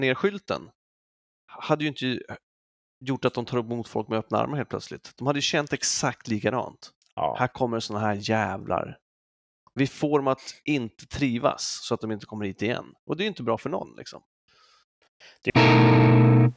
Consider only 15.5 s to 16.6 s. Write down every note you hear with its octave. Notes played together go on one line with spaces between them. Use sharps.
B2 A3 D#4 E4 A4 A#4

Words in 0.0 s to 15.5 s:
ner skylten hade ju inte gjort att de tar emot folk med öppna armar helt plötsligt. De hade ju känt exakt likadant. Ja. Här kommer såna här jävlar. Vi får dem att inte trivas så att de inte kommer hit igen. Och det är inte bra för någon. Liksom. Det